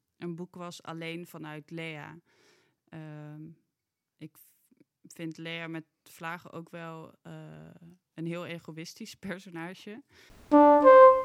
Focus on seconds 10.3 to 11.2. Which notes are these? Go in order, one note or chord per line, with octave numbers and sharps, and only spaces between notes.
D4
C5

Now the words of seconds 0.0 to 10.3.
een boek was alleen vanuit Lea. Um, ik vind Lea met Vlagen ook wel uh, een heel egoïstisch personage.